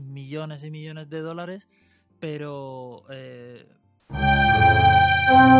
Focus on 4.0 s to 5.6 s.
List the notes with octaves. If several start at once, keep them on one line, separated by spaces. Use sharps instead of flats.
C#2 G5
F2 A2 C#3
B1 F#2 C4